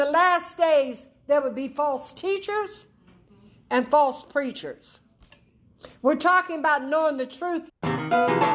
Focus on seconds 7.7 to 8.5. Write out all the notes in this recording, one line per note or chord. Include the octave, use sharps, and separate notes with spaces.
D#2 G#2 C3
D#3
B3 F5
C3 E3 F3 G#3
D2 A2 E3 D4 C#5 A5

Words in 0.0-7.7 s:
the last days there would be false teachers and false preachers. We're talking about knowing the truth,